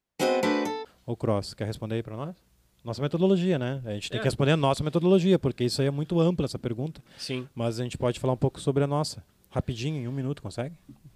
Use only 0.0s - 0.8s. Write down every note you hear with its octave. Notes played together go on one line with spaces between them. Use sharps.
G#3 B3 C4 F#4 C5 D#5
A3 D4 F#4 G#4 B4 C5
A4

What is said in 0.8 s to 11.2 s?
ou cross? Quer responder aí para nós? Nossa metodologia, né? A gente tem É. que responder a nossa metodologia, porque isso aí é muito ampla, essa pergunta. Sim. Mas a gente pode falar um pouco sobre a nossa. Rapidinho, em um minuto, consegue?